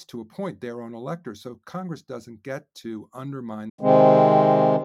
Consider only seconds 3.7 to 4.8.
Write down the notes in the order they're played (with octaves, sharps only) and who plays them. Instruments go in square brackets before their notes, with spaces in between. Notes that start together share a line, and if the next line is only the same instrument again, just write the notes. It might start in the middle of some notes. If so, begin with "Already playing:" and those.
[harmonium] C3 D#3 G#3 C4